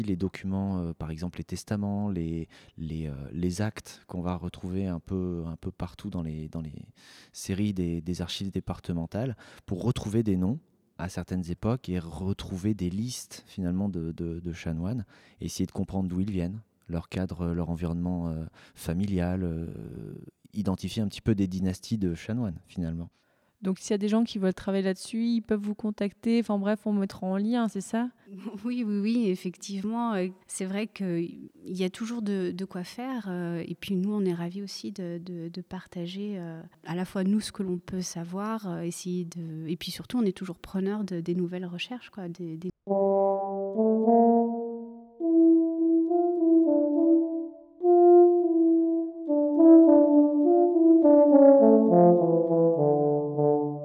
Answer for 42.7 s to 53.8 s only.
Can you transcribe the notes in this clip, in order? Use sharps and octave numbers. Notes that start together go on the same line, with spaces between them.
G3
A3
A#3
E4
E4
F4
E4
D4
E4
F4
E4
D4
E4
D4
D4
F4
E4
D4
C#4
A3
F3
E3
E3
D3
D3